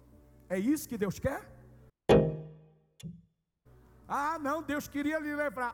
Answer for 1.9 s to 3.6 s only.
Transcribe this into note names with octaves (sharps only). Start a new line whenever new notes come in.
C#2 C3 D#3